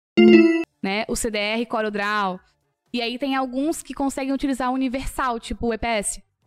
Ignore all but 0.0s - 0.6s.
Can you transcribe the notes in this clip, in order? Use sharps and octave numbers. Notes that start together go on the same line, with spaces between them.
A3 F4
F4
E4